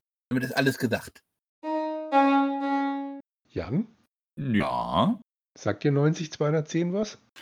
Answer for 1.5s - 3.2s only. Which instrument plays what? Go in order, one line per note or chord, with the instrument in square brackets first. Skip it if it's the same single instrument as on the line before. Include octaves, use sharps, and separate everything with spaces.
[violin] D#4
C#4
C#4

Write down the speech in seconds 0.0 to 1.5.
Damit ist alles gesagt.